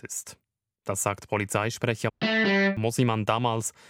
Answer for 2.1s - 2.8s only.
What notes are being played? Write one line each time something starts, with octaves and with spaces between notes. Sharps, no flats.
A3
G3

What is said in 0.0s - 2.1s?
ist. Das sagt Polizeisprecher